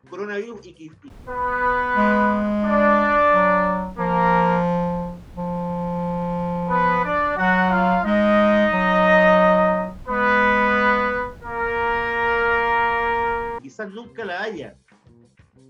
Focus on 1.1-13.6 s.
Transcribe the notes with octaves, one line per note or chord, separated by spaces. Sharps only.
B3 B4
G#3
D4 D5
F#3
F3 A#3 A#4
F3
B3 B4
D4 D5
F#3 F#4 F#5
F4 F5
G#3 D#4 D#5
F#3
G#3 B3 B4
A#3 A#4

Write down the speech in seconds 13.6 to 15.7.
quizás nunca la haya.